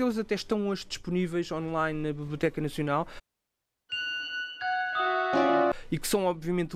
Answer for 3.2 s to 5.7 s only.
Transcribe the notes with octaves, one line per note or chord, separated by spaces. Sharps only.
F#6 F7
F#5 F#6 G#6
F#4 E5 D#6
C#4 F4 D5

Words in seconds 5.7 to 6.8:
e que são, obviamente,